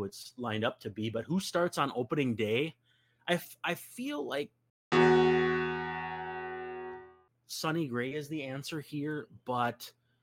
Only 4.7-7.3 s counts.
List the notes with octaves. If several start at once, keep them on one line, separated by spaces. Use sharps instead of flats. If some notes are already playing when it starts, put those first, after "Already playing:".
E2 F#4